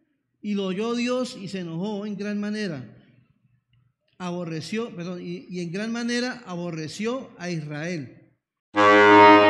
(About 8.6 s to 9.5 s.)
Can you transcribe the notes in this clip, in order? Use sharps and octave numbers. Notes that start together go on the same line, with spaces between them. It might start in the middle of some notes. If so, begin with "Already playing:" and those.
G#2
D#4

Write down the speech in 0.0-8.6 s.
Y lo oyó Dios y se enojó en gran manera. Aborreció, y, en gran manera aborreció a Israel.